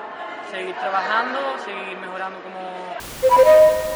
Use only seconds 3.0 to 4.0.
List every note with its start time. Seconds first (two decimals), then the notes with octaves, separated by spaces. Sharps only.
3.23 C5
3.30 B5
3.38 C5
3.45 D#5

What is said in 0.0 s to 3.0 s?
Seguir trabajando, seguir mejorando como,